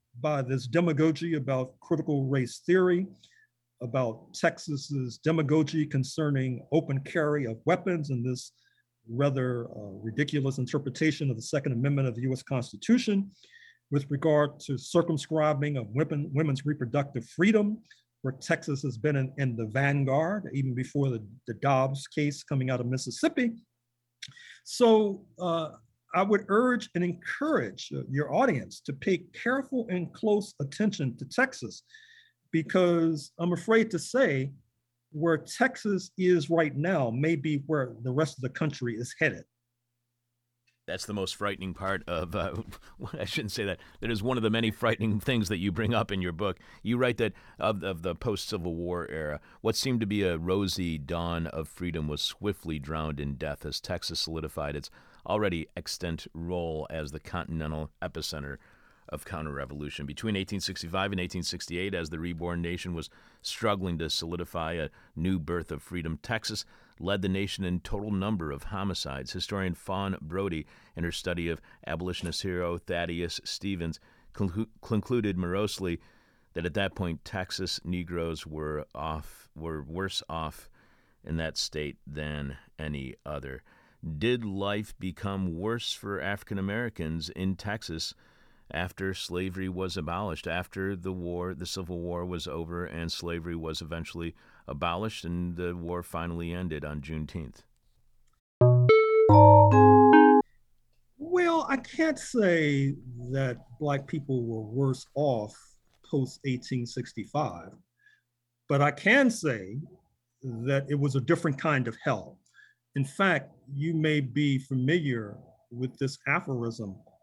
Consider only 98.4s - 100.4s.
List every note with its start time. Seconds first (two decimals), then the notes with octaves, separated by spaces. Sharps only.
98.61 B2
98.89 A4
99.29 G#2 D5 A5 A#5
99.72 C4 G#4 G#5
100.13 D#4